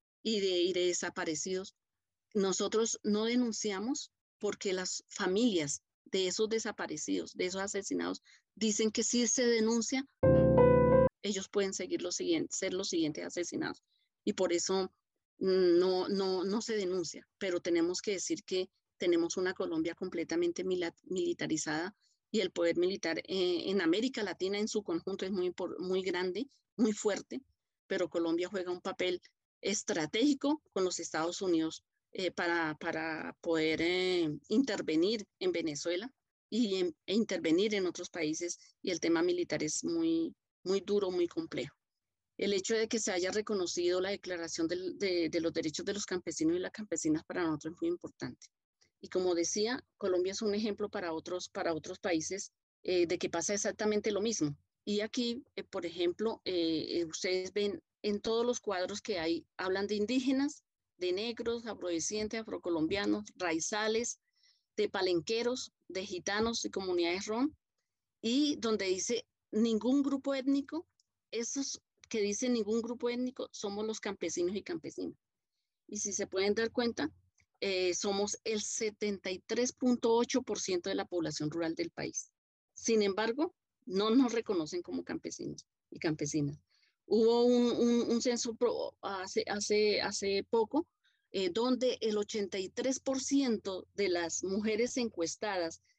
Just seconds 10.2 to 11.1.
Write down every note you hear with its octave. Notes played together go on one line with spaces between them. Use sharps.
D2 C3 E3 C5
B4
C5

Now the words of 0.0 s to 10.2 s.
y de, y de desaparecidos, nosotros no denunciamos porque las familias de esos desaparecidos, de esos asesinados, dicen que si se denuncia,